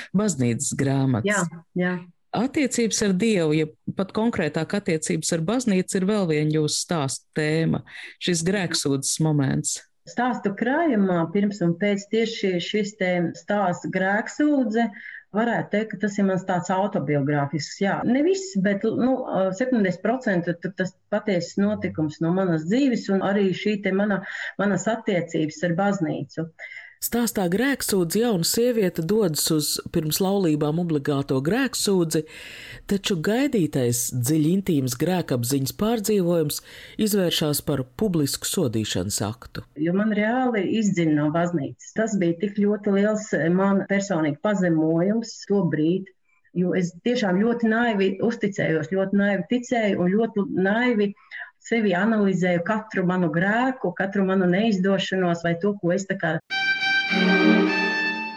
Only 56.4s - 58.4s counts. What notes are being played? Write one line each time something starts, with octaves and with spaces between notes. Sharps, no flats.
G5
G5
F#3 A3 D#4 G4 D#5 G5
A5